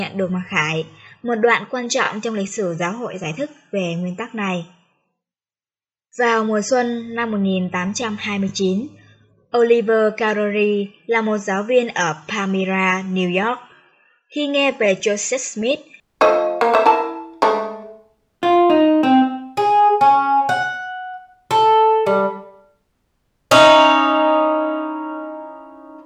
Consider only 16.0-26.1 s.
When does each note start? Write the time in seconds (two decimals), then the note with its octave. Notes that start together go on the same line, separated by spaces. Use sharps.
16.21 F3 A3 D#5
16.61 A#3
16.74 A3 E5
16.86 E4 A#4 A5
17.42 G#3 A3
18.43 F4
18.70 D#4
19.03 C4
19.57 G#4
20.01 C#4
20.49 F#5
21.51 A4
22.07 G3
23.51 C#4 D#4 E4